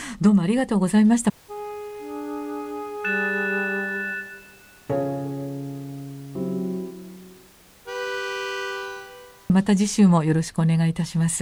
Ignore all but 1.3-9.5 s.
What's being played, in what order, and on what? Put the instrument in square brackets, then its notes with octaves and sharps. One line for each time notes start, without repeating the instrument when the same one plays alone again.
[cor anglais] G#4
[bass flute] D4
[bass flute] G3 [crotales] F#6 A6 E7
[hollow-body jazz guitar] C#3 [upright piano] F3 G#4 A4 [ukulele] C#5
[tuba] F#3 [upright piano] C4 E4 G4
[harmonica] G4 B4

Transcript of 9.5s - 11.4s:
また次週もよろしくお願いいたします。